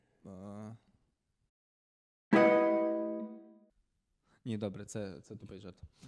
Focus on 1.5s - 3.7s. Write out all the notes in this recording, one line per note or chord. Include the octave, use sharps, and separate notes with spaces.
A3 E4 G4 B4 D#5 F#5